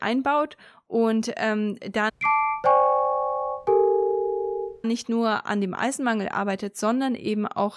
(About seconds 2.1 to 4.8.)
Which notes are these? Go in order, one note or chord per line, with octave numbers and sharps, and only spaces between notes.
A5 D6 C7 D7
C5 D5 G5 G#5 C#6
G4 A4 A#4 G#5